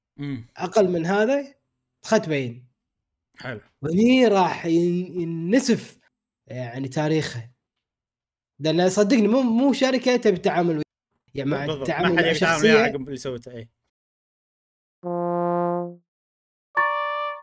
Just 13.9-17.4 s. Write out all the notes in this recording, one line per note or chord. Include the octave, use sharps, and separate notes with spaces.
F3
D5 A#5 C#6 A6